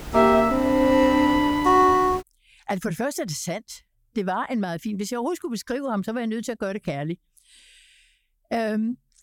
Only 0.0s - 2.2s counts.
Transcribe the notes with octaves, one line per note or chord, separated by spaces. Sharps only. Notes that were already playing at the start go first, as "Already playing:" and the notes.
A#3 G4 E5
C4 D4 B5
F#4